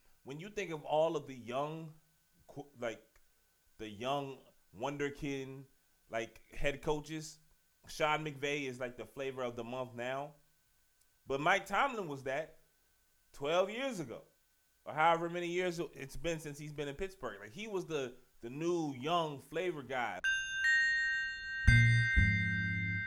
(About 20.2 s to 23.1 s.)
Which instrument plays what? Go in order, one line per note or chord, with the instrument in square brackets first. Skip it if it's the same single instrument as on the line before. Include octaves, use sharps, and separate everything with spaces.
[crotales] G6 F7
A#6
[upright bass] A#1 A#2 [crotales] G6 C7
[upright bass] F2 G#2